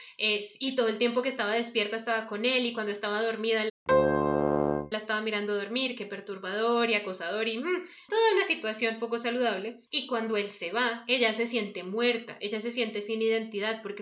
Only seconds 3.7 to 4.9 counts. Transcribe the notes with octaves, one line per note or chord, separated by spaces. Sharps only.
D2 C5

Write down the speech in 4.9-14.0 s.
la estaba mirando dormir, qué perturbador y acosador, y mm, toda una situación poco saludable y cuando él se va, ella se siente muerta, ella se siente sin identidad porque